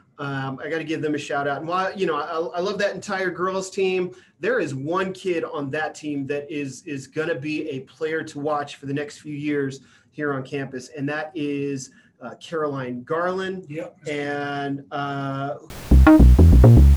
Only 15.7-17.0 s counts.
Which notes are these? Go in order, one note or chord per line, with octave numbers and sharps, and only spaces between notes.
C2
D#4
B1
E2
B1
A#2
C#2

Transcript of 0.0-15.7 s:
um, I got to give them a shout out. And while you know, I, I love that entire girls team. There is one kid on that team that is is going to be a player to watch for the next few years here on campus, and that is uh, Caroline Garland. yep. And uh,